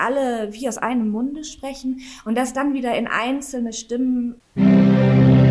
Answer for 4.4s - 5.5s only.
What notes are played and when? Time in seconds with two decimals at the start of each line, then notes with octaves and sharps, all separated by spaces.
4.55 E2 C3 G3 C4